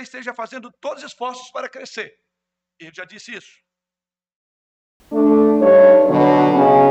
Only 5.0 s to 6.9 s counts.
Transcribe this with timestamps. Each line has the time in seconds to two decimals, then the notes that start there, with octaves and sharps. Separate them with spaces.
5.12 A3 D4
5.60 G2 G3 D#4 C#5
6.08 B2 D3 F#3
6.55 C#3 C#4 D#4